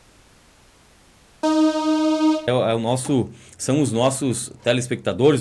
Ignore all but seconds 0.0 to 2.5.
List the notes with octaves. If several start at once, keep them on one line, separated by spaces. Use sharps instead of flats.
D#4